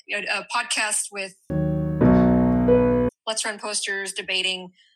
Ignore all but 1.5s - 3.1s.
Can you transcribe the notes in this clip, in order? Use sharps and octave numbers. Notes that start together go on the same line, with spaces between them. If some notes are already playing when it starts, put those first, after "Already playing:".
Already playing: D#2 D#3 F#3 C#5
B1 B2 F#3
B4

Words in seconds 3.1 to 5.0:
Let's Run posters debating